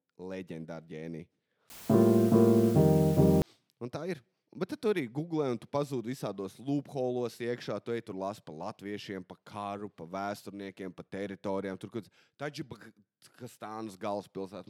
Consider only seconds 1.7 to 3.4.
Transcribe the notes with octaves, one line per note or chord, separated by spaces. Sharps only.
A2 G3 A#3 F4
A2 G3 A#3 F4
F2 D#3 G3
F2 D#3 G3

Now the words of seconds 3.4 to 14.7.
Un tā ir. Bet tu arī googlē, un tu pazūdi visādos loopholos iekšā. Tu ej tur lasi par latviešiem, par karu, par vēsturniekiem, par teritorijām. Tur kaut kas tāds- galvaspilsēta.